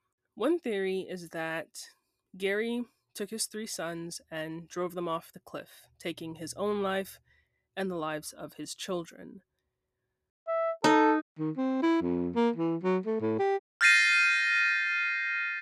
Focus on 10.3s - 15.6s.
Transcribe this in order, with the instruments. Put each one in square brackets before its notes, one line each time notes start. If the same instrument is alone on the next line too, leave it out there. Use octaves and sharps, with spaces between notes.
[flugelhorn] E5
[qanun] D#4 [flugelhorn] A4
[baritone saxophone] D#3
C4
E4
F2
A#3
E3
F#3
A3
A2
G4
[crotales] F6 G6 A6 A#6 C7 D#7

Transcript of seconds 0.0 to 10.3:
One theory is that Gary took his three sons and drove them off the cliff, taking his own life and the lives of his children.